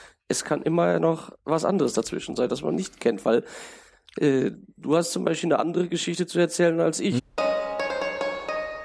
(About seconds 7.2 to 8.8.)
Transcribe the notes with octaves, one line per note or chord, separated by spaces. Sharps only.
G#3 C#4 D#5
C#5
C5
C#5
C#5
D#5